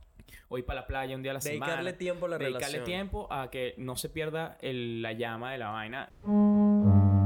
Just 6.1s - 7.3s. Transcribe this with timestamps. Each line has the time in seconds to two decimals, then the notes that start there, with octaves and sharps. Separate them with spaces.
6.25 G#3
6.81 G2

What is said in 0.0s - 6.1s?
O ir para la playa un día a la Dedicarle semana. tiempo a la Dedicarle relación. tiempo a que no se pierda el- la llama de la vaina.